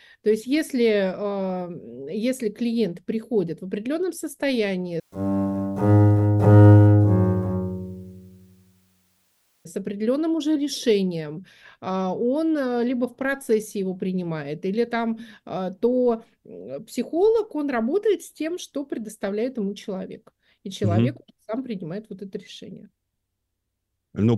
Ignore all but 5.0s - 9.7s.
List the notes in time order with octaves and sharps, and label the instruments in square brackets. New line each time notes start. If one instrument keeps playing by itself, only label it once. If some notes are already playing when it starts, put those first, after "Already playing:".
[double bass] G2
G#2
G#2
F#2